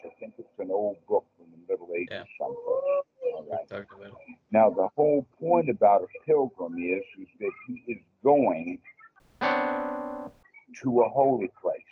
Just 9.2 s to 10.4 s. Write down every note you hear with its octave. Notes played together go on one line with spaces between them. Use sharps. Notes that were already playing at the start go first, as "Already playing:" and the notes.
B3 C4 D4 C#5 F#5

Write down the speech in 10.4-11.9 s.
to a holy place.